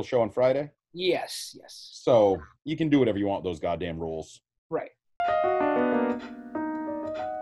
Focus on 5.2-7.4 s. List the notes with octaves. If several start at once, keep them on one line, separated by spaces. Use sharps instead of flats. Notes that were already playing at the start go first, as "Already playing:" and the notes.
Already playing: F5
D#5
F#4
D4
B3
A#3
D#4
D5
D#5
F#5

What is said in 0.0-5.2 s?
show on Friday? yes, yes, So you can do whatever you want with those goddamn rules. right.